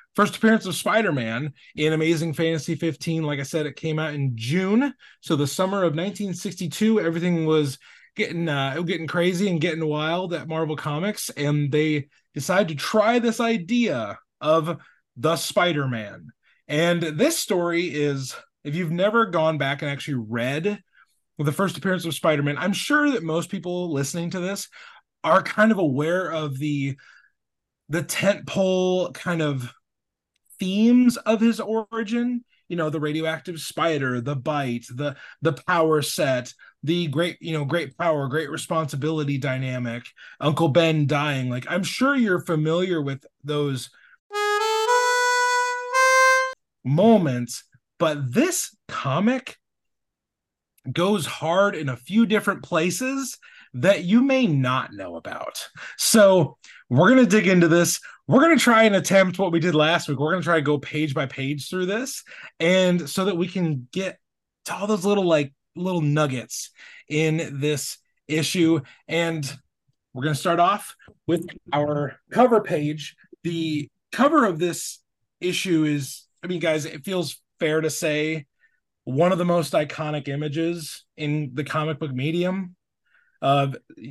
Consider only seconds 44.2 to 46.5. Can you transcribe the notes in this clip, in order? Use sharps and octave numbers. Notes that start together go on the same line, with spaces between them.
G#4
A4
B4
C5